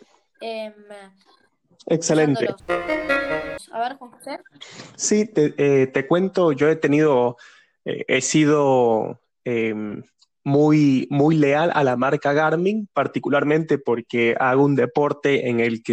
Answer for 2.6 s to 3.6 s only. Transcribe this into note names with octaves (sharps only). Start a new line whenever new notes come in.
F3
D#4
C#4
D#3